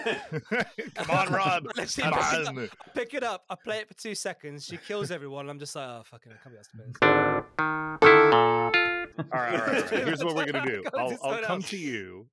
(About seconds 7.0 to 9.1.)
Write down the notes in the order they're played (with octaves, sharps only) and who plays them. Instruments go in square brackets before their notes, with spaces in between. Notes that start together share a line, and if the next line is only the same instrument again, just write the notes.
[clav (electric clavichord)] G#1 D3 D4
D#3
[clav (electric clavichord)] D3 D#3 E4 [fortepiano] A4
[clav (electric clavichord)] A#2
F4